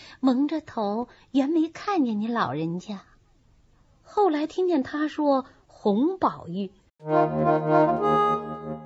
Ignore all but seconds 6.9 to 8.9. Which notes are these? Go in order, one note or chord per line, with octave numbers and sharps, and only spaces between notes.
D#3
F4
D#2
D#3 F4
D#3
F4
D#4
D#2
F4
D#2 G#4
D#2
D#2
D#2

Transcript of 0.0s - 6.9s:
蒙着头原没看见你老人家。后来听见他说哄宝玉